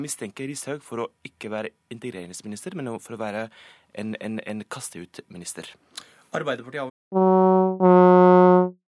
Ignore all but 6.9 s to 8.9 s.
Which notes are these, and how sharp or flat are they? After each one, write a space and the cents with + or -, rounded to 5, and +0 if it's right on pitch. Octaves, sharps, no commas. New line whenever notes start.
F#3 +20
F#3 -35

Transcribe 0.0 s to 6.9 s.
mistenke Rishaug for å ikke være integreringsminister, men for å være en, en, en kaste-ut-minister. Arbeiderpartiet har